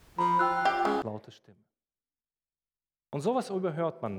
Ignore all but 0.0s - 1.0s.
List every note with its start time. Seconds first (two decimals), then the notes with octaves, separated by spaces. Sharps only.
0.18 F3 A#5 B5
0.39 F4 G5 E6 F#6
0.65 G4
0.85 C#3 G#3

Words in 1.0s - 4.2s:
lauter Stimme. Und sowas überhört man